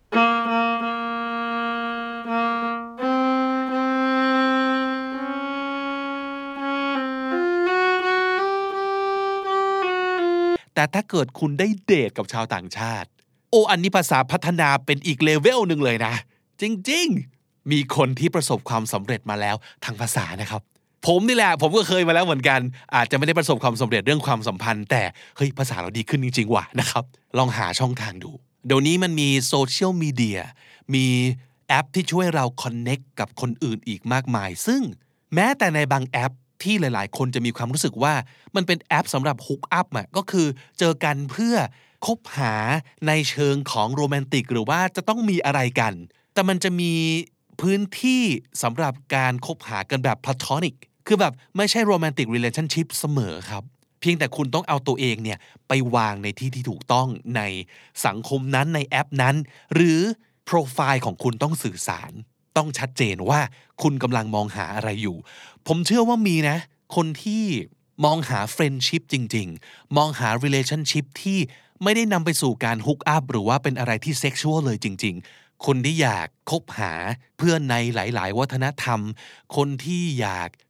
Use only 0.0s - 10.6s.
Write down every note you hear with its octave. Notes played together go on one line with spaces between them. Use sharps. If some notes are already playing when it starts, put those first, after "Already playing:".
A#3
A#3
A#3
A#3
C4
C4
C#4
C#4
C4
F4
F#4
F#4
G4
G4
G4
F#4
F4